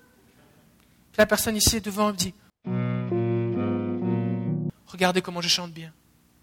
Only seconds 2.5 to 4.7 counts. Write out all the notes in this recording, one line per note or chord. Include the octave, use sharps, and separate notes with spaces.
B2 F#3
A#2 F4
G#2 B3
A#2 F#3
D#3